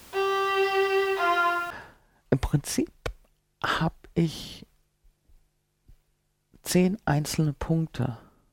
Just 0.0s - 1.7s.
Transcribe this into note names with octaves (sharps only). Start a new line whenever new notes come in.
G4
F4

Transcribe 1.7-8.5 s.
Im Prinzip habe ich zehn einzelne Punkte